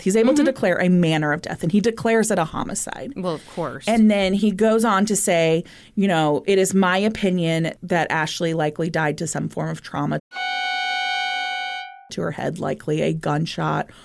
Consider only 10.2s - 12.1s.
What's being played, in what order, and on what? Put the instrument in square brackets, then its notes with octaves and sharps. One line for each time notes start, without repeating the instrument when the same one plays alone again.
[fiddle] F#5 G5